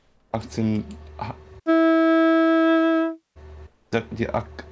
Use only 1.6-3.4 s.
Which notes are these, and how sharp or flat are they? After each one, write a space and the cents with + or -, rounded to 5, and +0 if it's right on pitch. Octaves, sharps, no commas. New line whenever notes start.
E4 -20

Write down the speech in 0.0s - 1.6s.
Aktien,